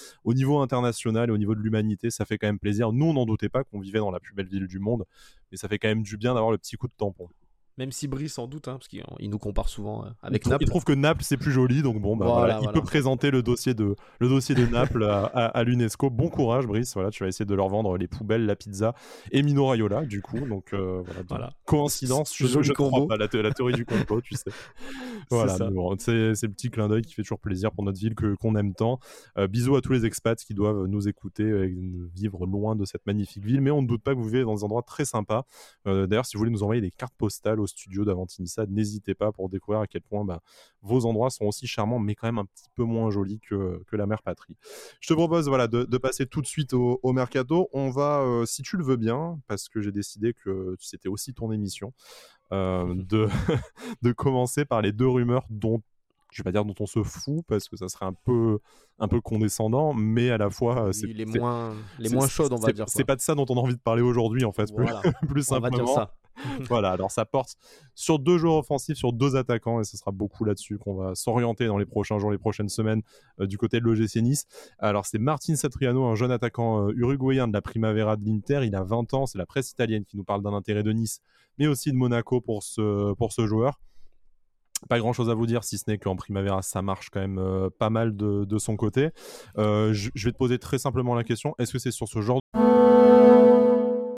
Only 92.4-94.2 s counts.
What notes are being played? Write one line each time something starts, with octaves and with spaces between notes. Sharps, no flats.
A3 B3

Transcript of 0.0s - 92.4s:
au niveau international et au niveau de l'humanité, ça fait quand même plaisir. Nous, on n'en doutait pas qu'on vivait dans la plus belle ville du monde, mais ça fait quand même du bien d'avoir le petit coup de tampon. Même si Brice sans doute, hein, parce qu'il nous compare souvent euh, avec Naples. Il trouve que Naples c'est plus joli, donc bon, bah, il peut présenter le dossier de le dossier de Naples à, l'UNESCO. Bon courage, Brice. Voilà, tu vas essayer de leur vendre les poubelles, la pizza et Mino Raiola, du coup. Donc euh, voilà, coïncidence. Je, je, crois pas la, la, théorie du complot, tu sais. Voilà, c'est le petit clin d'œil qui fait toujours plaisir pour notre ville que qu'on aime tant. Euh, bisous à tous les expats qui doivent nous écouter et vivre loin de cette magnifique ville, mais on ne doute pas que vous vivez dans des endroits très sympas. D'ailleurs, si vous voulez nous envoyer des cartes postales studio d'Avantinissa, n'hésitez pas pour découvrir à quel point bah, vos endroits sont aussi charmants, mais quand même un petit peu moins jolis que, que la mère patrie. Je te propose voilà, de, passer tout de suite au, mercato. On va, euh, si tu le veux bien, parce que j'ai décidé que c'était aussi ton émission, euh, de, de commencer par les deux rumeurs dont je vais pas dire dont on se fout parce que ça serait un peu un peu condescendant mais à la fois c'est les moins les moins chaudes on va dire c'est pas de ça dont on a envie de parler aujourd'hui en fait plus, plus simplement on va dire ça. voilà, alors ça porte sur deux joueurs offensifs, sur deux attaquants, et ce sera beaucoup là-dessus qu'on va s'orienter dans les prochains jours, les prochaines semaines euh, du côté de l'OGC Nice. Alors c'est Martin Satriano, un jeune attaquant euh, uruguayen de la Primavera de l'Inter, il a 20 ans, c'est la presse italienne qui nous parle d'un intérêt de Nice, mais aussi de Monaco pour ce, pour ce joueur pas grand chose à vous dire si ce n'est qu'en Primavera ça marche quand même euh, pas mal de, de son côté. Euh, je, vais te poser très simplement la question est-ce que c'est sur ce genre